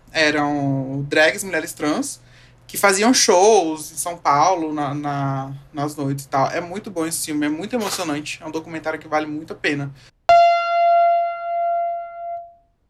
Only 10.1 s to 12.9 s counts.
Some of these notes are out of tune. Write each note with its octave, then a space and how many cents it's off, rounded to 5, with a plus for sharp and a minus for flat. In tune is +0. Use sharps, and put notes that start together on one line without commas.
F5 -30